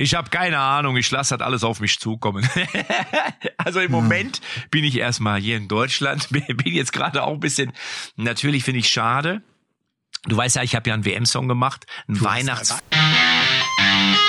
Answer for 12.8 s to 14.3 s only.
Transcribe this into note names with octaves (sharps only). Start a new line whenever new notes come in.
D#3
E2
C3
C6
G2
G#4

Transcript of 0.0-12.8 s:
Ich habe keine Ahnung, ich lasse das alles auf mich zukommen. also im Moment bin ich erstmal hier in Deutschland, bin jetzt gerade auch ein bisschen, natürlich finde ich schade. Du weißt ja, ich habe ja einen WM-Song gemacht, ein Du Weihnachts...